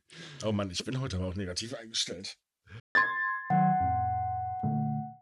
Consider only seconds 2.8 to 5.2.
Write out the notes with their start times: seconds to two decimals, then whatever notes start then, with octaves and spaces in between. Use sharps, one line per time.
2.95 C6 G#6 A6
3.50 D#3 F#3 F#5
3.80 F2 A2
4.63 A#2 D3 A3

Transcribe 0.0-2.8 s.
Oh Mann, ich bin heute aber auch negativ eingestellt.